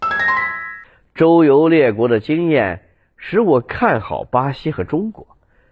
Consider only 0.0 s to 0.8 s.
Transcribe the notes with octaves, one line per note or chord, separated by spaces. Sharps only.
E6
G#6
A#6
C6
B6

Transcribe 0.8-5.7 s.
周游列国的经验使我看好巴西和中国，